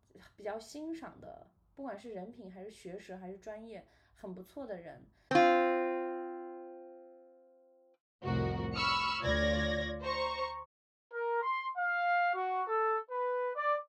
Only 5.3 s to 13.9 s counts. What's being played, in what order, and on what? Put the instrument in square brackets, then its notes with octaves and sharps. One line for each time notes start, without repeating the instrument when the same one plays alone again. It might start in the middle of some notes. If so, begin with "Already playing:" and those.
[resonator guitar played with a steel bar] C4 F4
[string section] C2 F2 A2 F#4 A#4
B5 C#6 E6 F6 C#7
D2 F4 C#5 D5 G#6 A#6
C5 A#5 C#6
[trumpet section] A#4
C6
F5
F#4
A4
B4
D5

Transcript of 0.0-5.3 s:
比较欣赏的，不管是人品还是学识还是专业，很不错的人。